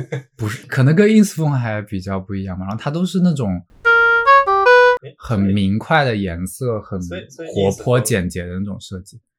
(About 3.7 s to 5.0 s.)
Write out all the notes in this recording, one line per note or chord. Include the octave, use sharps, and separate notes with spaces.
A#4
C#5
G4
B4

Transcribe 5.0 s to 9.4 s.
很明快的颜色，很活泼简洁的那种设计。